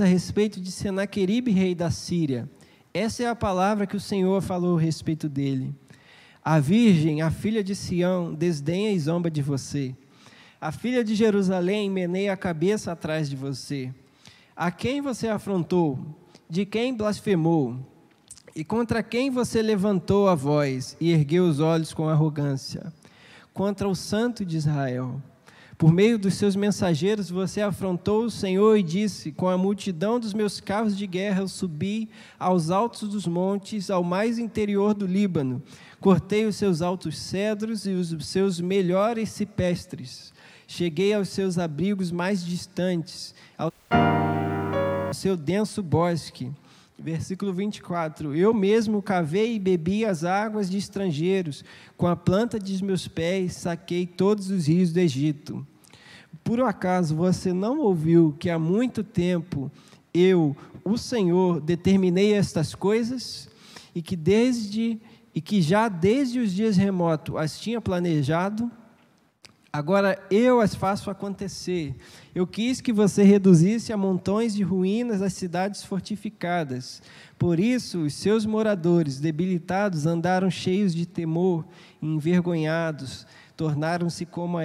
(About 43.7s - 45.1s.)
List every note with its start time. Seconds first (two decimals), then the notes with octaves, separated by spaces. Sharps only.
43.91 G2 D#3 G3 A#3 F5
44.73 C#5